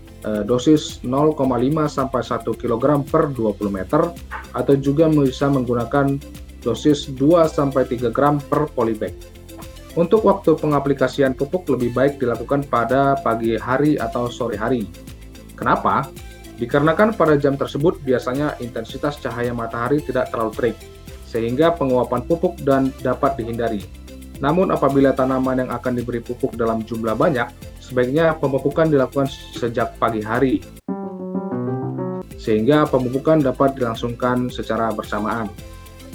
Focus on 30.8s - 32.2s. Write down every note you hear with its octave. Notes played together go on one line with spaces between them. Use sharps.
G3
F#3
F#3
G3
B2
C3 G4
C2
F#3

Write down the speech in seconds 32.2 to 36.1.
sehingga pemupukan dapat dilangsungkan secara bersamaan.